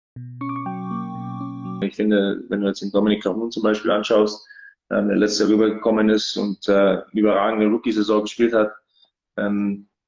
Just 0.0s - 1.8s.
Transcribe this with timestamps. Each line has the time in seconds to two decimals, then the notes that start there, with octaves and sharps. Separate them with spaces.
0.16 B2
0.41 C#4 C#6
0.49 D6
0.56 C#6
0.66 F#3 G5
0.91 A#3
1.15 B2
1.41 C#4
1.65 F#3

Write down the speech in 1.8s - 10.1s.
Ich finde, wenn du jetzt den Dominik Cahun zum Beispiel anschaust, äh, der letzte rübergekommen ist und äh, überragende Rookie-Saison gespielt hat, ähm,